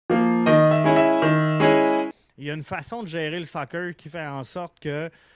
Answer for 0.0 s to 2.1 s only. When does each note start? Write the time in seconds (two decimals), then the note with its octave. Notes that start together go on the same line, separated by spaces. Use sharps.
0.10 F3 A#3
0.46 D#3 D#5
0.71 E5
0.84 G#3 C#4 E4
0.96 E5
1.22 D#3
1.60 G#3 C#4 E4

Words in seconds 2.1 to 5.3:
Il y a une façon de gérer le soccer qui fait en sorte que